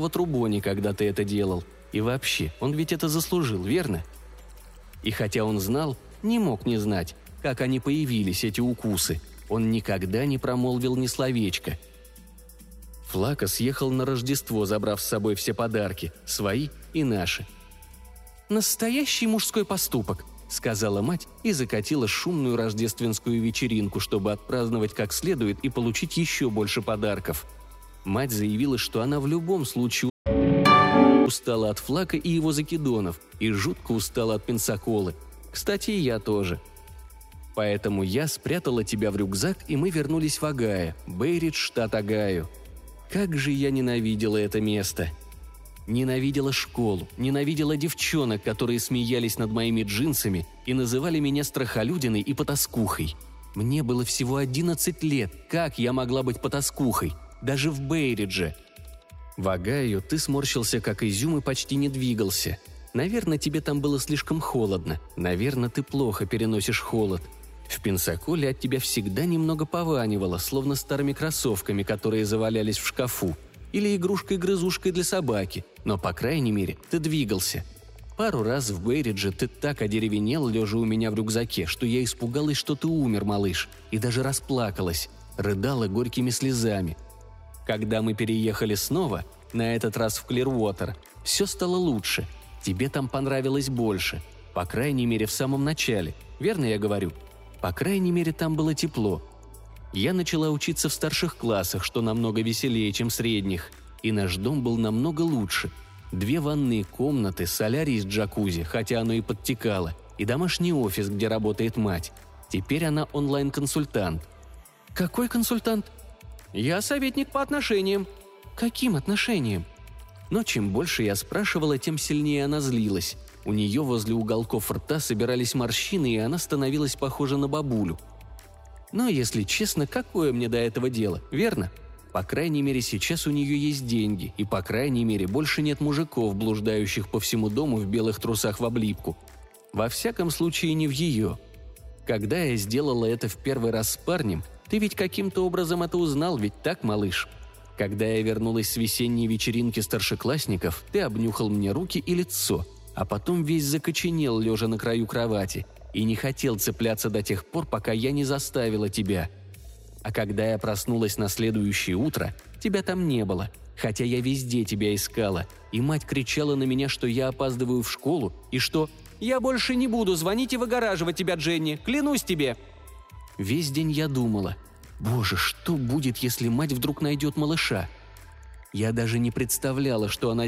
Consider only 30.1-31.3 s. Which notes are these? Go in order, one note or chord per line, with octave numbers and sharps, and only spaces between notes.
C2 G#2 C#4 A4 C#5
D3 E3 F#3
G2 D5 F#5 A5
B3 C#4 D4 G4 A4